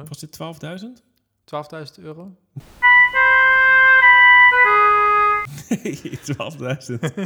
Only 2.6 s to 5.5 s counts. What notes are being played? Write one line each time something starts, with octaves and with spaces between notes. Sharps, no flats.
B5
C5
B5
B4
G#4